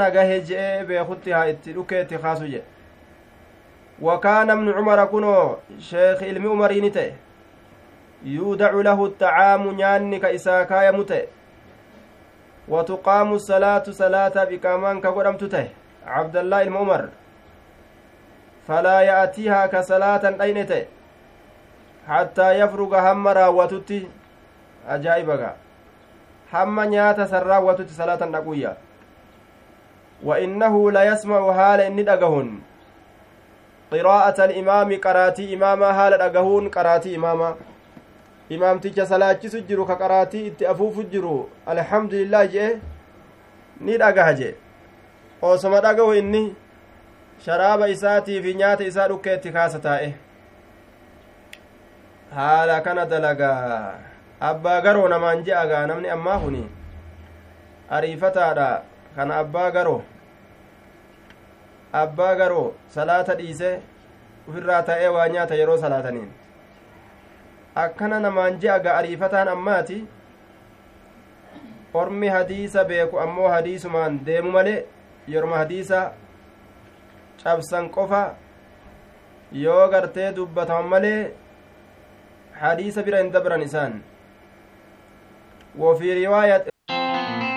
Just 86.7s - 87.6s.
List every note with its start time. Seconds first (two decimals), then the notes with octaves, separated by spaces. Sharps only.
86.89 F3 C4
87.09 F3
87.14 B3
87.27 A#2
87.41 C4